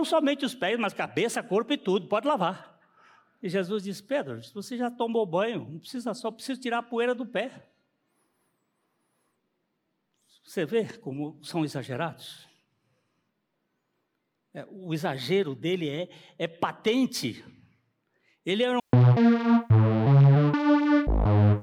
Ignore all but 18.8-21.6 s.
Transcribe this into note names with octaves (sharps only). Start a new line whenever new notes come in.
B2
A#3
A2
C#3
D3
D4
G#1
G#2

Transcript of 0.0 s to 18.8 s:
somente os pés, mas cabeça, corpo e tudo, pode lavar. E Jesus diz: Pedro, você já tomou banho, não precisa só precisa tirar a poeira do pé. Você vê como são exagerados? É, o exagero dele é, é patente. Ele era